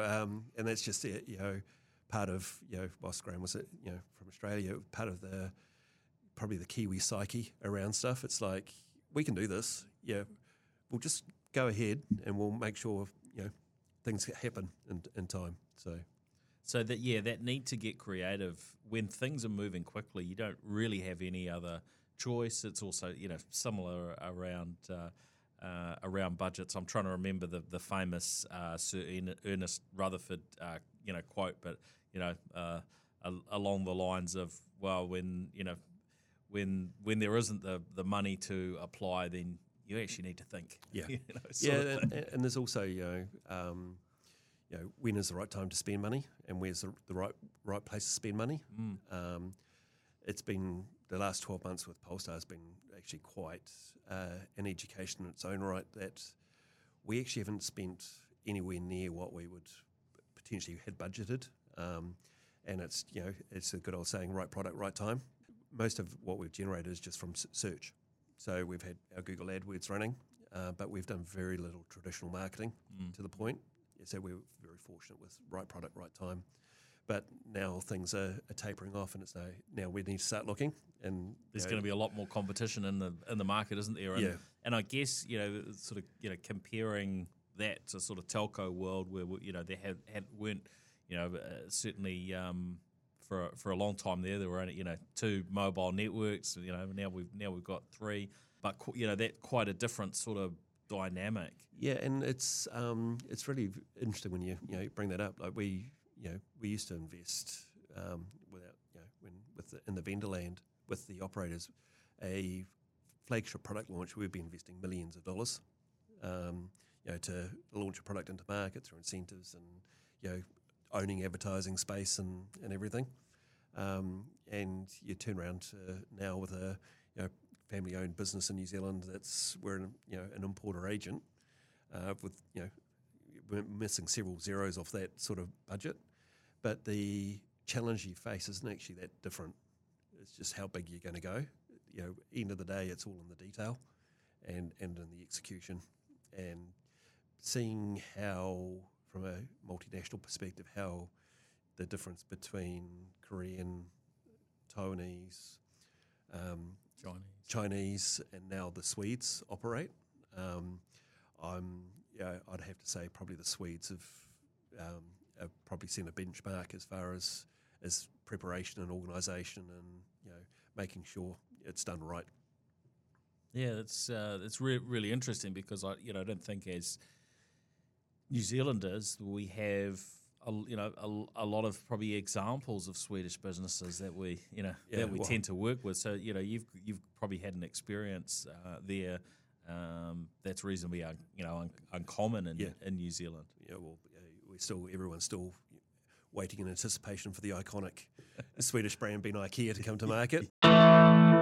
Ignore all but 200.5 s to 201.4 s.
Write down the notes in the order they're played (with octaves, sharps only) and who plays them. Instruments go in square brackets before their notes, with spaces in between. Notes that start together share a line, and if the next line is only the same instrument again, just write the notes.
[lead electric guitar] E3 A3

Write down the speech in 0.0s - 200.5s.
um, and that's just it, you know, part of you know, whilst Grahame was, you know, from Australia, part of the probably the Kiwi psyche around stuff. It's like we can do this. Yeah, we'll just go ahead and we'll make sure you know things happen in, in time. So So that yeah, that need to get creative when things are moving quickly. You don't really have any other choice. It's also you know similar around. Uh, uh, around budgets, I'm trying to remember the the famous uh, Sir Ernest Rutherford, uh, you know, quote, but you know, uh, along the lines of, well, when you know, when when there isn't the the money to apply, then you actually need to think. Yeah, you know, yeah, and, and, there's also you know. Um, you know, when is the right time to spend money, and where's the, the right right place to spend money? Mm. Um, it's been the last 12 months with Polestar has been actually quite uh, an education in its own right that we actually haven't spent anywhere near what we would potentially had budgeted. Um, and it's, you know, it's a good old saying, right product, right time. Most of what we've generated is just from search. So we've had our Google AdWords running, uh, but we've done very little traditional marketing mm. to the point. So we're very fortunate with right product, right time. But now things are, are tapering off, and it's now, now we need to start looking. And there's going to be a lot more competition in the in the market, isn't there? And, yeah. And I guess you know, sort of you know, comparing that to sort of telco world where you know there had, had weren't you know uh, certainly. Um, for for a long time there, there were only you know two mobile networks. You know now we've now we've got three, but you know that quite a different sort of dynamic. Yeah, and it's um, it's really interesting when you you know bring that up. Like we you know, we used to invest um, without, you know, when with the, in the vendor land with the operators, a flagship product launch, we'd be investing millions of dollars, um, you know, to launch a product into market through incentives and, you know, owning advertising space and, and everything. Um, and you turn around now with a, you know, family-owned business in New Zealand that's we're an, you know an importer agent uh, with you know we're missing several zeros off that sort of budget. But the challenge you face isn't actually that different. It's just how big you're going to go. You know, end of the day, it's all in the detail and, and in the execution. And seeing how, from a multinational perspective, how the difference between Korean, Taiwanese, um, Chinese. Chinese, and now the Swedes operate. Um, I'm, yeah, I'd have to say probably the Swedes have um, have probably seen a benchmark as far as as preparation and organisation and you know making sure it's done right. Yeah, it's uh, it's re- really interesting because I you know I don't think as New Zealanders we have a, you know a, a, lot of probably examples of Swedish businesses that we you know yeah, that we well, tend to work with. So you know you've you've probably had an experience uh, there. Um, that's reasonably un, you know un, uncommon in, yeah. in New Zealand. Yeah, well, we still everyone's still waiting in anticipation for the iconic Swedish brand being IKEA to come to market.